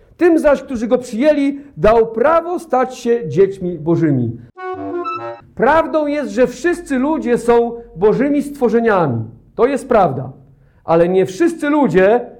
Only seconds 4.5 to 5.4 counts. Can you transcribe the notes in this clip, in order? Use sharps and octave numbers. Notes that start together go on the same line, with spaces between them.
F#4
G2
F4
E6
A#2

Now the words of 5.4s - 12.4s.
Prawdą jest, że wszyscy ludzie są Bożymi stworzeniami. To jest prawda. Ale nie wszyscy ludzie